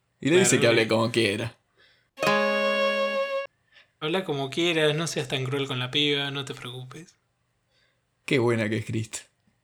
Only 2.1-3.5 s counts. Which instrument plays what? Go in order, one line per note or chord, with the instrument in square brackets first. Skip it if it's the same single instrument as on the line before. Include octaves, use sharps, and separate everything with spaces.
[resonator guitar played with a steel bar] G#3 D#5 [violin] C#5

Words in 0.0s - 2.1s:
Y le Claro, dice que hable le- como quiera.